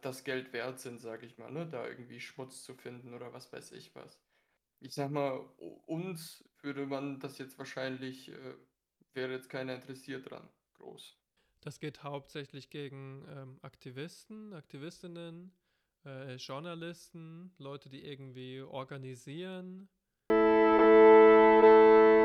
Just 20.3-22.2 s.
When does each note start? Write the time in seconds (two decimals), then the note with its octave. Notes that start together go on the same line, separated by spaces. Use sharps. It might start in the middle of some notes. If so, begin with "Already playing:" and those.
Already playing: A3 E4 A4
20.77 A3 E4 A4
21.60 A3 E4 A4